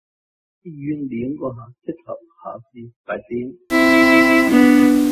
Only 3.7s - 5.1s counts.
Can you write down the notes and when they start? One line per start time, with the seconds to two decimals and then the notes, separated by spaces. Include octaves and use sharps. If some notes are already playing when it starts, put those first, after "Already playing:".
Already playing: C4 E4
4.50 B3 D4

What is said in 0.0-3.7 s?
cái duyên điển của họ thích hợp họ đi phải tiến